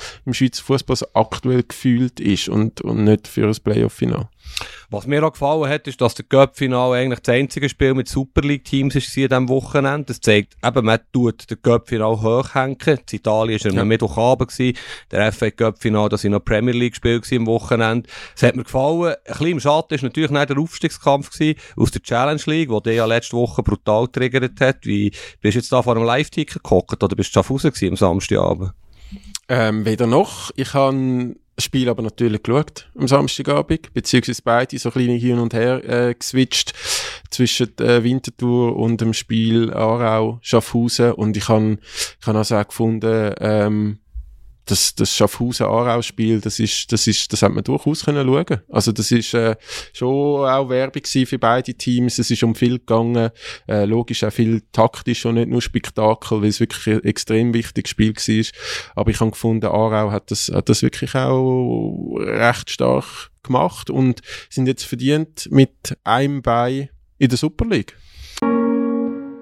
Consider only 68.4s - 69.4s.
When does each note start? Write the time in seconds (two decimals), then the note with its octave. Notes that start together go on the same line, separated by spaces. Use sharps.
68.42 A#3 C#4 A#4 C#5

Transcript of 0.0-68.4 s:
im Schweizer Fußball aktuell gefühlt ist und, und nicht für ein Playoff-Final. Was mir auch gefallen hat, ist, dass der Cup-Final eigentlich das einzige Spiel mit Super League-Teams ist an diesem Wochenende. Das zeigt, eben, man tut den Cup-Final hochhängen. In Italien war er ja. am Mittwochabend gewesen. Der FA Cup-Final, das war noch Premier League-Spiel am Wochenende. Es hat mir gefallen. Ein bisschen im Schatten war natürlich nicht der Aufstiegskampf gewesen aus der Challenge League, wo der ja letzte Woche brutal triggert hat. Wie, bist du jetzt da vor einem Live-Ticker gehockt oder bist du Schaffhausen gewesen am Samstagabend? Ähm, weder noch. Ich habe das Spiel aber natürlich geschaut am Samstagabend, beziehungsweise beide so kleine hin und her äh, geswitcht zwischen äh, Winterthur und dem Spiel Aarau Schaffhausen und ich habe ich han also auch gefunden, ähm, das, das Schaffhausen-Aarau-Spiel, das ist, das ist, das hat man durchaus können schauen. Also das ist äh, schon auch Werbung für beide Teams. Es ist um viel gegangen, äh, logisch auch viel taktisch und nicht nur Spektakel, weil es wirklich ein extrem wichtiges Spiel war. Aber ich habe gefunden, Aarau hat das, hat das wirklich auch recht stark gemacht und sind jetzt verdient mit einem Bein in der Super League.